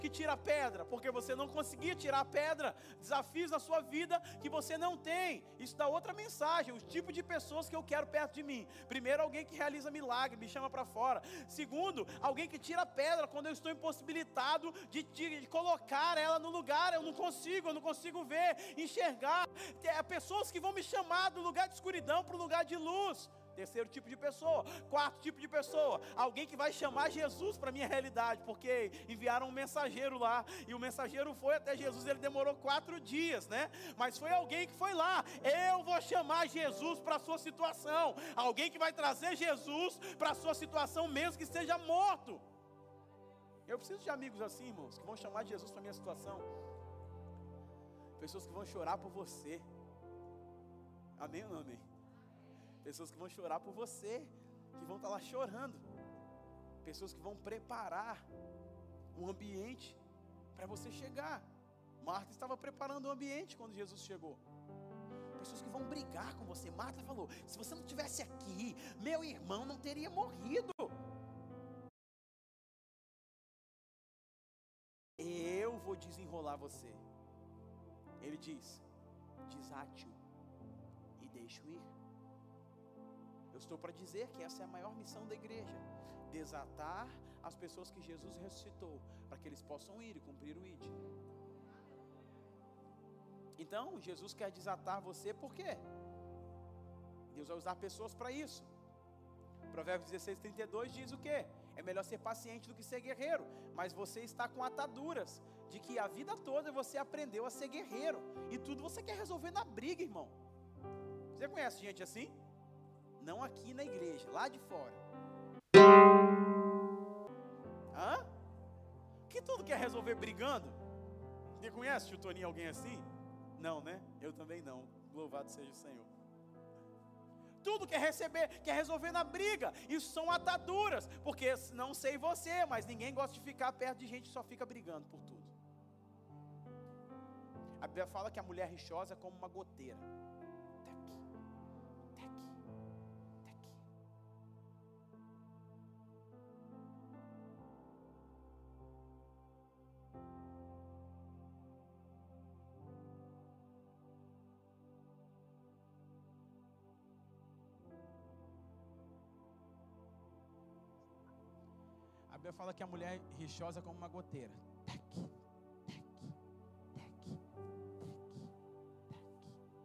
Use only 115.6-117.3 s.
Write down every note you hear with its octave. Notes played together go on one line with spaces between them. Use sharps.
G3 G#3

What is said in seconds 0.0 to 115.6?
que tira pedra, porque você não conseguia tirar pedra, desafios na sua vida que você não tem. Isso dá outra mensagem, o tipo de pessoas que eu quero perto de mim. Primeiro, alguém que realiza milagre, me chama para fora. Segundo, alguém que tira pedra quando eu estou impossibilitado de, de, de, colocar ela no lugar, eu não consigo, eu não consigo ver, enxergar. É pessoas que vão me chamar do lugar de escuridão para o lugar de luz. Terceiro tipo de pessoa. Quarto tipo de pessoa. Alguém que vai chamar Jesus para a minha realidade. Porque enviaram um mensageiro lá. E o mensageiro foi até Jesus. Ele demorou quatro dias, né? Mas foi alguém que foi lá. Eu vou chamar Jesus para a sua situação. Alguém que vai trazer Jesus para a sua situação, mesmo que esteja morto. Eu preciso de amigos assim, irmãos, que vão chamar Jesus para a minha situação. Pessoas que vão chorar por você. Amém ou não amém? Pessoas que vão chorar por você, que vão estar lá chorando. Pessoas que vão preparar um ambiente para você chegar. Marta estava preparando o ambiente quando Jesus chegou. Pessoas que vão brigar com você. Marta falou: se você não tivesse aqui, meu irmão não teria morrido. Eu vou desenrolar você. Ele diz: desate-o e deixe-o ir. Eu estou para dizer que essa é a maior missão da igreja: desatar as pessoas que Jesus ressuscitou, para que eles possam ir e cumprir o ID. Então, Jesus quer desatar você por quê? Deus vai usar pessoas para isso. Provérbios 16, 32 diz o quê? É melhor ser paciente do que ser guerreiro. Mas você está com ataduras de que a vida toda você aprendeu a ser guerreiro. E tudo você quer resolver na briga, irmão. Você conhece gente assim? Não aqui na igreja, lá de fora.